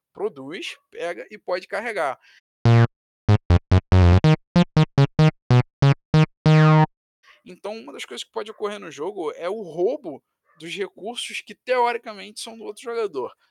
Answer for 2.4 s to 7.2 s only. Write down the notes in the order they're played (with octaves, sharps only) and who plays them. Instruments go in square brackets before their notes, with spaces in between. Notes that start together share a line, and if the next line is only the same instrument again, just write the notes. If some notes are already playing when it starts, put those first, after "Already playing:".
[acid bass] A#2
G#2
F2
F#2
F#2
F2
F#2
D#3
F3
D#3
C#3
D#3
B2
C#3
D#3
D#3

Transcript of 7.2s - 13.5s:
Então, uma das coisas que pode ocorrer no jogo é o roubo dos recursos que teoricamente são do outro jogador.